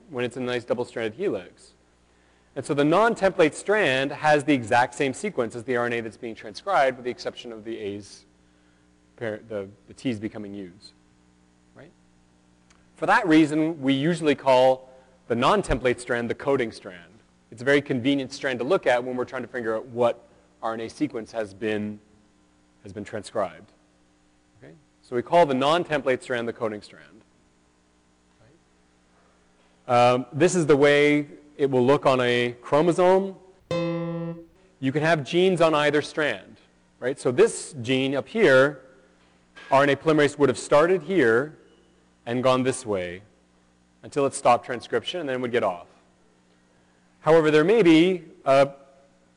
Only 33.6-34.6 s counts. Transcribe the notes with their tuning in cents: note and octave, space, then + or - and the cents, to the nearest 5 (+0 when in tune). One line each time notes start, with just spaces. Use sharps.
E3 +20 C5 -25